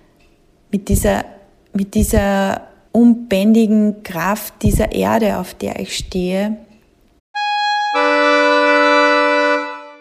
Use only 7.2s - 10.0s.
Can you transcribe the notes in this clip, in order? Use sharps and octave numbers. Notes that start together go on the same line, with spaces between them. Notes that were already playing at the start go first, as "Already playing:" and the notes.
G#5
D4 B4 D6 E6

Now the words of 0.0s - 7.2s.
mit dieser, mit dieser unbändigen Kraft dieser Erde, auf der ich stehe,